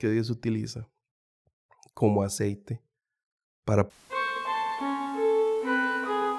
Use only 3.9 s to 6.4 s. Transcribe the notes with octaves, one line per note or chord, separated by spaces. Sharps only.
C5 C#6
A5 C6
C#4
A4
C4 B4
G#4 D#6